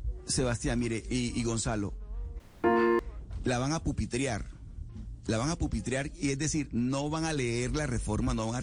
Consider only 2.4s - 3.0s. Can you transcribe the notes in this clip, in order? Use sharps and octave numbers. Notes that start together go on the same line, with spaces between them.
A#3 F4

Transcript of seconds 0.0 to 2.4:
Sebastián, mire, y, Gonzalo,